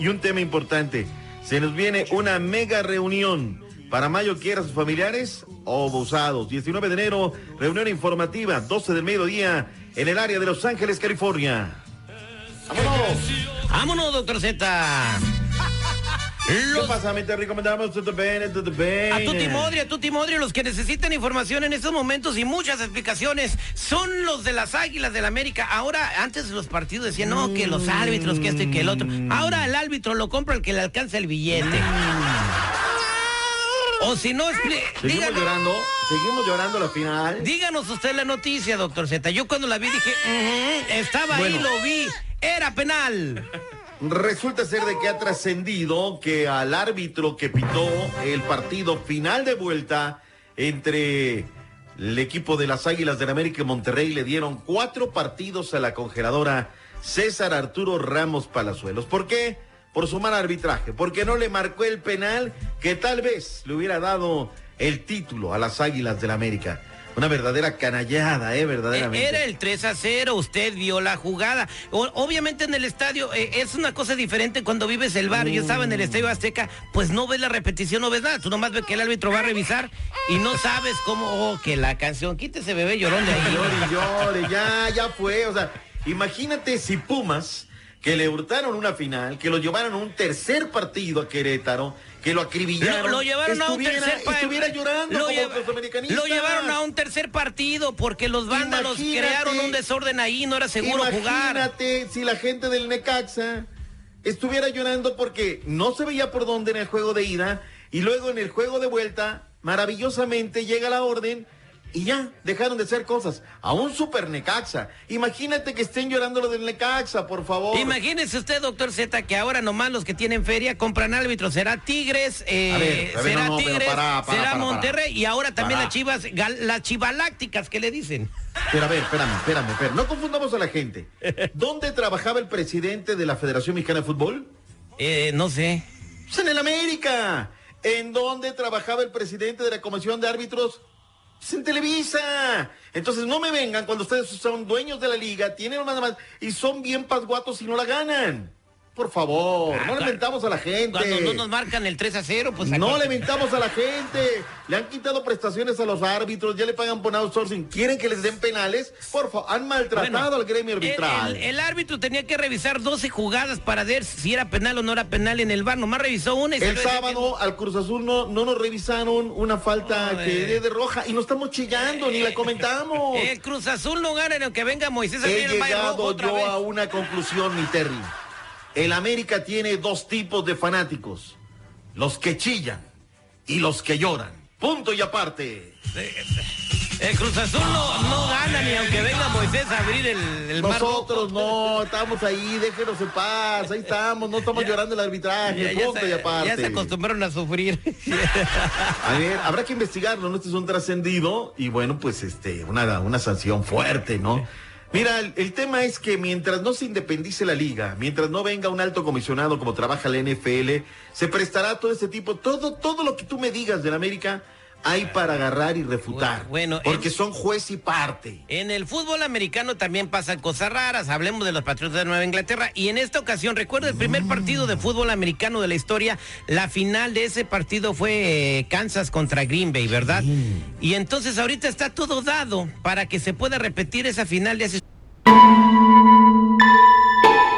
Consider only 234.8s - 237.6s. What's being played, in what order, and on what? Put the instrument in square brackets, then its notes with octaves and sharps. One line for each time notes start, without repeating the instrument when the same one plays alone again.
[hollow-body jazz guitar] A3 A#3 A4 [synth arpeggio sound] B5
[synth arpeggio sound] B5 A6
[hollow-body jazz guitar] A4 G#5 A5